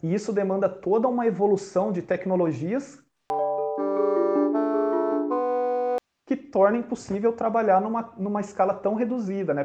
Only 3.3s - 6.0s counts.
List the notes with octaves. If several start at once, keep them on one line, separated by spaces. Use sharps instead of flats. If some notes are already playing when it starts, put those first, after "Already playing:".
Already playing: D3 A4 G5 B5
D5
A4
G3 D4
G#4
F4
D4
A3 D4
G#4
F4
D4
B3 C6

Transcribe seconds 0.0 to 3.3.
E isso demanda toda uma evolução de tecnologias